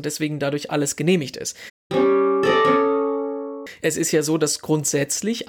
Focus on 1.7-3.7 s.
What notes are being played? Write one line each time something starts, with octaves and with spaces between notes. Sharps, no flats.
G3 C#4
A4 D5 D#5
C#4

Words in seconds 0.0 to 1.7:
deswegen dadurch alles genehmigt ist.